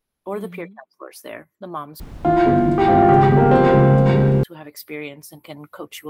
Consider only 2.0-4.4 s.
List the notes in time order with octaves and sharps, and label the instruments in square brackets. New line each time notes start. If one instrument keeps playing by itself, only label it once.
[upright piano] E3 [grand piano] F4
[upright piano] G1
E3
[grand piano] G4
[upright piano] G#1 [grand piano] F4
[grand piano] F4
[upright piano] C#3 [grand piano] G4
[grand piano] G4
[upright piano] G1
[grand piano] A#3
[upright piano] F3 [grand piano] C4
[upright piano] C#2
G3
C#2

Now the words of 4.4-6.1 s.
who have experience and can coach you